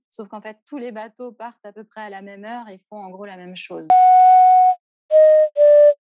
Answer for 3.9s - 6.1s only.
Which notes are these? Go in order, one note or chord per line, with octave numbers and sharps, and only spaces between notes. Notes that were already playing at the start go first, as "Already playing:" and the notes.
Already playing: F#5
D#5
D5